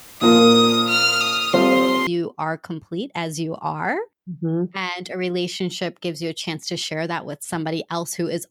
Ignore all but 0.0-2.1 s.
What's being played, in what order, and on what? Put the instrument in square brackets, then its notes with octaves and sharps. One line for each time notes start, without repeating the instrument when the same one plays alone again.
[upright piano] A#2 F3 A#3 F4 A#4 [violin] D#6
[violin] F6
D#6
[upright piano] G3 C4 F4 A4 [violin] C6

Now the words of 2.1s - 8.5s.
you are complete as you are. Mm-hmm. And a relationship gives you a chance to share that with somebody else who is